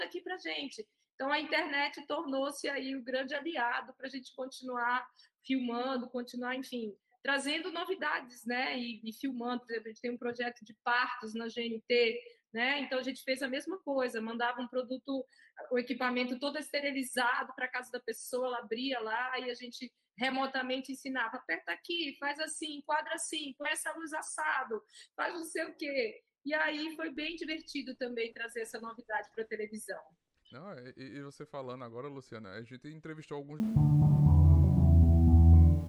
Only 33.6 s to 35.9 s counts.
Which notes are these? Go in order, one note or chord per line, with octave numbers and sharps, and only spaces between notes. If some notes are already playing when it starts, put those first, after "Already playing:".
Already playing: A3
D3
D3 G3
F#3
E2 E3
E3
C#3
F#3
E2
E2
E2
D3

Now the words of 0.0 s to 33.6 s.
aqui para gente. Então a internet tornou-se aí o grande aliado para a gente continuar filmando, continuar, enfim, trazendo novidades, né? E, e, filmando, por exemplo, a gente tem um projeto de partos na GNT, né? Então a gente fez a mesma coisa, mandava um produto, o equipamento todo esterilizado para casa da pessoa, ela abria lá e a gente remotamente ensinava, aperta aqui, faz assim, enquadra assim, põe essa luz assado, faz não sei o quê. E aí foi bem divertido também trazer essa novidade para a televisão. Não, e, e, você falando agora, Luciana, a gente entrevistou alguns